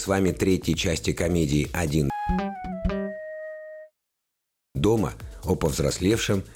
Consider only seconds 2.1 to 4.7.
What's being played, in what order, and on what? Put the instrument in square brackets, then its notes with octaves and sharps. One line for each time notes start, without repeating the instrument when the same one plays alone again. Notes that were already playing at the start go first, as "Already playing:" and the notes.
Already playing: [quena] G#5
[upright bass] F#3
[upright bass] G3 [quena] G5
[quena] F#5
[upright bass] F#3
[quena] E5
[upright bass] F#3
[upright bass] G3 [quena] D#5